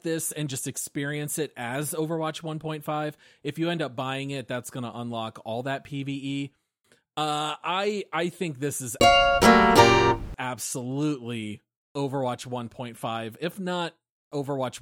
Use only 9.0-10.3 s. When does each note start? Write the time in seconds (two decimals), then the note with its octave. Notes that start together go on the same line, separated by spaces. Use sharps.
9.01 C#5 F5
9.42 F#3 G3 A3 A#3
9.75 F#2 A#2 G4 D5 A#5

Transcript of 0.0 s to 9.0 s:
this and just experience it as Overwatch 1.5. If you end up buying it, that's going to unlock all that PvE. Uh, I I think this is